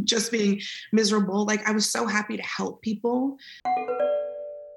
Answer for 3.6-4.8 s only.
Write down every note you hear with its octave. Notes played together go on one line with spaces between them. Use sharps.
F#5
A4
B4
D5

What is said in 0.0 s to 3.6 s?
just being miserable. Like I was so happy to help people